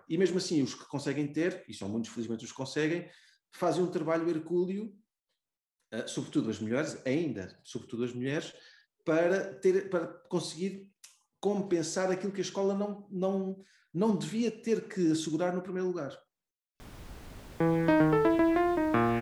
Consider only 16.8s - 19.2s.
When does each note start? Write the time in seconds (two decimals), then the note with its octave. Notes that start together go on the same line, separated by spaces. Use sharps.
17.60 E3
17.88 D#4
18.00 D#3
18.13 A4
18.25 E4
18.39 E4
18.56 F4
18.77 D#4
18.94 A#2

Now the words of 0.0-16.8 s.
E mesmo assim, os que conseguem ter, e são muitos felizmente os que conseguem, fazem um trabalho hercúleo uh, sobretudo as mulheres, ainda, sobretudo as mulheres, para, ter, para conseguir compensar aquilo que a escola não, não, não devia ter que assegurar no primeiro lugar.